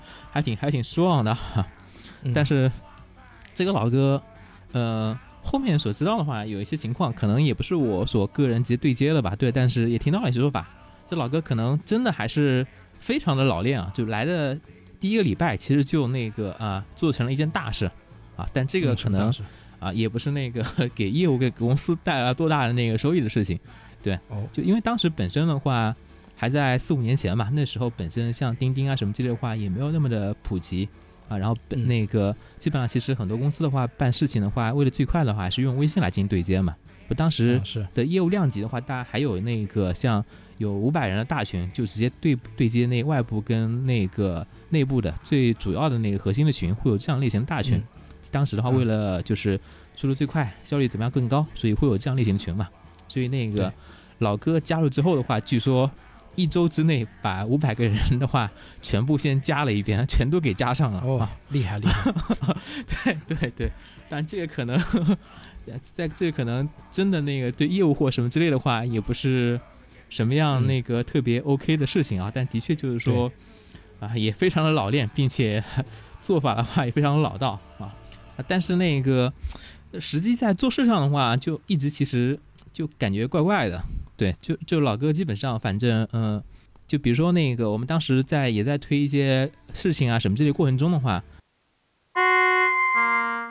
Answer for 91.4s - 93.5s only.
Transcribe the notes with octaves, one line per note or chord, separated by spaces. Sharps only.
F#4 C6
A#3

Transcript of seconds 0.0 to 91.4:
还挺还挺失望的。但是这个老哥，呃，后面所知道的话，有一些情况可能也不是我所个人直接对接的吧。对，但是也听到了一些说法，这老哥可能真的还是非常的老练啊。就来的第一个礼拜，其实就那个啊，做成了一件大事啊。但这个可能。啊，也不是那个给业务给公司带来多大的那个收益的事情，对，哦，就因为当时本身的话，还在四五年前嘛，那时候本身像钉钉啊什么之类的话也没有那么的普及啊，然后那个基本上其实很多公司的话办事情的话，为了最快的话是用微信来进行对接嘛，不当时的业务量级的话，大家还有那个像有五百人的大群，就直接对对接那外部跟那个内部的最主要的那个核心的群，会有这样类型的大群。当时的话，为了就是速度最快，效率怎么样更高，所以会有这样类型的群嘛。所以那个老哥加入之后的话，据说一周之内把五百个人的话全部先加了一遍，全都给加上了。哇，厉害厉害！对对对，但这个可能在这可能真的那个对业务或什么之类的话，也不是 什么样那个特别 OK 的事情啊。但的确就是说啊，也非常的老练，并且做法的话也非常老道啊。但是那个，实际在做事上的话，就一直其实就感觉怪怪的。对，就就老哥基本上，反正嗯，就比如说那个，我们当时在也在推一些事情啊什么之类过程中的话，